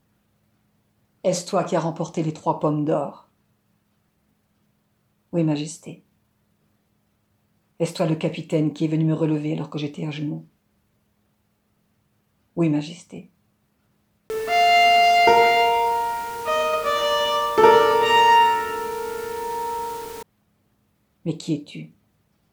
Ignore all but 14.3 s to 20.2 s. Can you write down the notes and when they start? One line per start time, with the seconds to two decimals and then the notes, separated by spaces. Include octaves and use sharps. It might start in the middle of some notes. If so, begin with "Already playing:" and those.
Already playing: A4
14.49 F5
15.27 A#4
16.46 D#5
16.84 D5
17.58 A4
17.63 A#4 D5
18.03 A#5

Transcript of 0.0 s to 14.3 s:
Est-ce toi qui as remporté les trois pommes d'or Oui, Majesté. Est-ce toi le capitaine qui est venu me relever alors que j'étais à genoux Oui, Majesté.